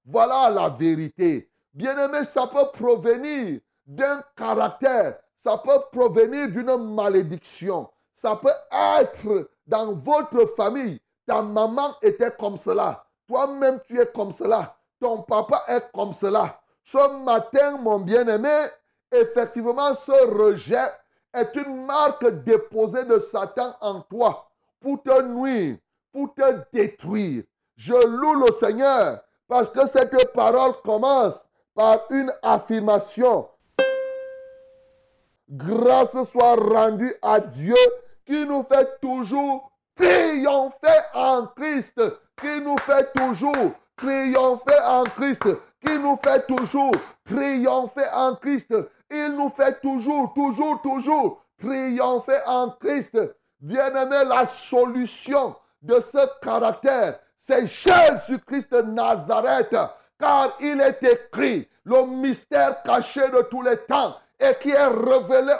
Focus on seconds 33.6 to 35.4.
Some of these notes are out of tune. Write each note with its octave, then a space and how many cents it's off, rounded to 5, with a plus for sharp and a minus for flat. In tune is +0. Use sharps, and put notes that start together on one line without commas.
C5 +15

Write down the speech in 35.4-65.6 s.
Grâce soit rendue à Dieu qui nous fait toujours triompher en Christ, qui nous fait toujours triompher en Christ, qui nous fait toujours triompher en Christ. Il nous fait toujours, toujours, toujours triompher en Christ. Bien-aimé, la solution de ce caractère, c'est Jésus-Christ Nazareth. Car il est écrit, le mystère caché de tous les temps et qui est révélé